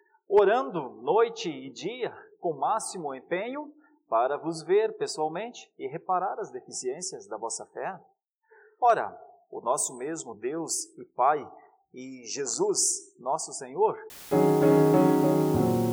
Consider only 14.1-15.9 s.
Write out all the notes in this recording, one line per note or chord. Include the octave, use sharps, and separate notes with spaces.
D#3 F#3 C#4 G#4
D#3 F#3 C#4 G#4
D#3 F#3 C#4 G#4
D#3 F#3 C#4 G#4
A#2 F#3 C4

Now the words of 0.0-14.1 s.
orando noite e dia com máximo empenho para vos ver pessoalmente e reparar as deficiências da vossa fé. Ora, o nosso mesmo Deus e Pai e Jesus, nosso Senhor,